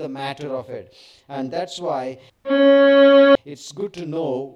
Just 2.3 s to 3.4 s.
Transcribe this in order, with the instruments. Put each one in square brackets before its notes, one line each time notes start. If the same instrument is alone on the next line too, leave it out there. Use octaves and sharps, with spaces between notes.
[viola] C#4